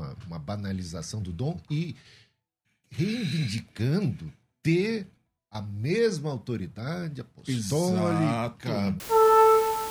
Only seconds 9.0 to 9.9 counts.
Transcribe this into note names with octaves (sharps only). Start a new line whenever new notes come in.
A4